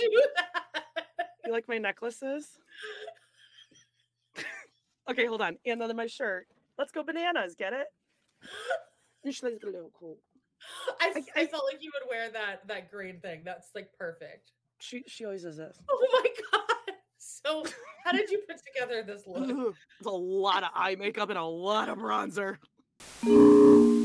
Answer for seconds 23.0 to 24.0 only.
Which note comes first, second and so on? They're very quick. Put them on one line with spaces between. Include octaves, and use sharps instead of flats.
A#3 G#4 D4 C4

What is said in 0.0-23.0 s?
you do that? you like my necklaces? Okay, hold on. And then my shirt. Let's go bananas. Get it? It's like a little cool. I, I- I felt like you would wear that that green thing. That's like perfect. She she always does this. Oh my god! So, how did you put together this look? It's a lot of eye makeup and a lot of bronzer.